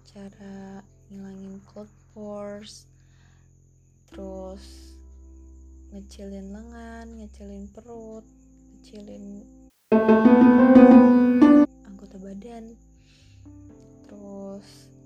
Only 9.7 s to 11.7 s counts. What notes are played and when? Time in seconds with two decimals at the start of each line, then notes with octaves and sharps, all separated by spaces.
9.92 A3
10.08 A3
10.25 B3
10.41 B3
10.58 C4
10.75 B3
10.91 B3
11.42 D4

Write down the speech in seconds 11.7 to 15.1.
anggota badan. Terus